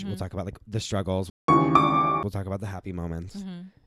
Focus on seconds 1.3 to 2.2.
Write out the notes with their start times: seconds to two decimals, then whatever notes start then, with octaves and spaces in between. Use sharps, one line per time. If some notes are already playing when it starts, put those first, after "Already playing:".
1.48 D#2 C#3 E3 C#6
1.75 D6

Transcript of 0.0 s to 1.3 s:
We'll Mhm. talk about like the struggles.